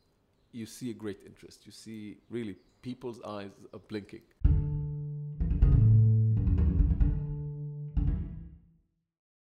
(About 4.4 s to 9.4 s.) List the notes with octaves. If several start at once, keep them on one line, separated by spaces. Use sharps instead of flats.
D3
E3
D3
C#3
A2
F#2
F#2
E2
F#2
D3
E3
D3
D3
E3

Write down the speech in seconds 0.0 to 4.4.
you see a great interest you see really people's eyes are blinking